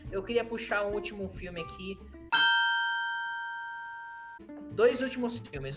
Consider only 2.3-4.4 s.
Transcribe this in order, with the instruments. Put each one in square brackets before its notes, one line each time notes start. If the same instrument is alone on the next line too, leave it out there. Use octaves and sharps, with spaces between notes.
[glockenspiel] A#5 F6 G6 G7